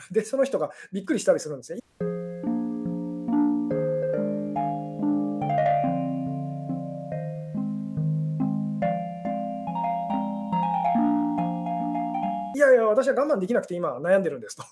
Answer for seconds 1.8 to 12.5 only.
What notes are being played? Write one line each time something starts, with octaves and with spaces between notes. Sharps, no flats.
F3 G#4 C5
A#3 D4
F3
A#3 D4
D#3 G#4 C5
C5
G#3 D4 A#4 D5
D#3 F5 G#5
G#3 D4
D3 G5
F5
D#5
D5 F5
F3 C4
D3
F3 C4
D#3 C5 D#5
G#3 C4
D#3
G#3 C4
F3 D5 F5
G#3 C4 D5 F5
F3 G#5
A#5
F5 G#5
G#3 C4 G5 A#5
F3 A#5
G#5
G5
F5 G#5
A#3 D4
F3 F5 G#5
F5 G#5
A#3 D4
F5 G#5
G5
G3 F5 G#5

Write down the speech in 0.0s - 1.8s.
で、その人がびっくりしたりするんですね。